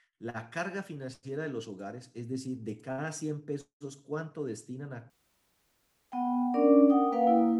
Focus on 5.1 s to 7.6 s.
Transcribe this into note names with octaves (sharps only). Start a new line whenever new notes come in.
B3 F#5 G5
C#4 D4 A#4 D5
F#5 G5 D#6
A#3 B4 F5 G5
A#3 E4